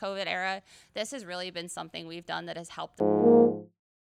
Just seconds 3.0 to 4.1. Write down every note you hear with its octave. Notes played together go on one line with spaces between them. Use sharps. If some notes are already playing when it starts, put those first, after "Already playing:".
Already playing: G#2 F3
A#3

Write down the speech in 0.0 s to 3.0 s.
COVID era, this has really been something we've done that has helped